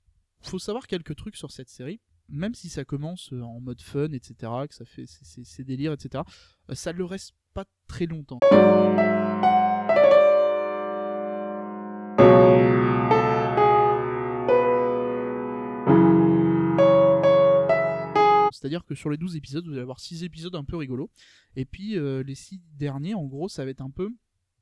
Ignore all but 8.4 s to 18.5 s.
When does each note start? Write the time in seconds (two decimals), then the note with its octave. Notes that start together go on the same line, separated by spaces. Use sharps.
8.42 C#5
8.51 G#2 F#3 D5
8.98 E5
9.43 F#5
9.89 E5
9.96 D5
10.04 C#5
10.11 D5
12.18 C#2 B2 F#3 C#5
13.11 A4
13.57 G#4
14.48 B4
15.87 F#2 C#3 E3
16.78 C#5
17.23 C#5
17.69 E5
18.15 G#4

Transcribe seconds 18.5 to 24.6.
C'est-à-dire que sur les 12 épisodes, vous allez avoir 6 épisodes un peu rigolos. Et puis euh, les 6 derniers, en gros, ça va être un peu